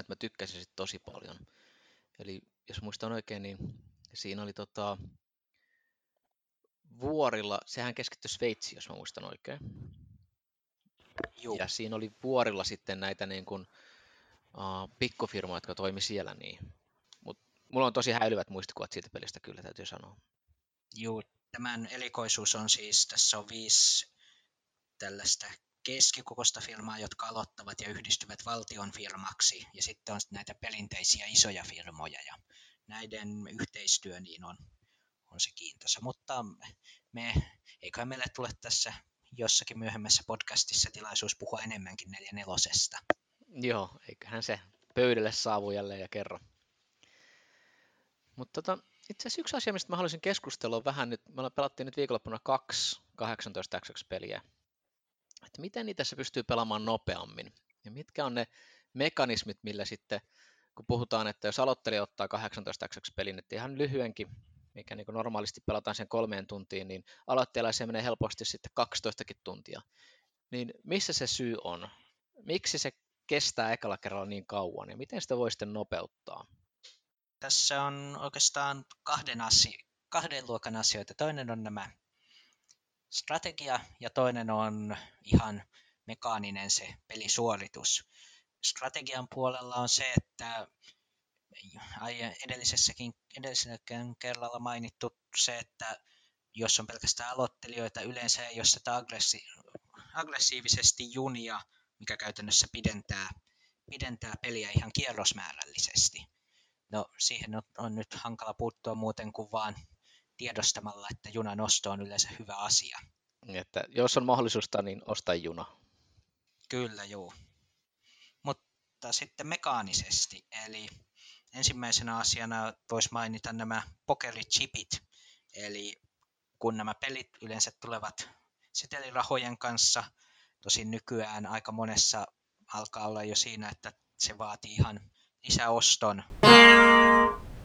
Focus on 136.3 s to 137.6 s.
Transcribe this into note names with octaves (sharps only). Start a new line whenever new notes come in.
G#3 A#3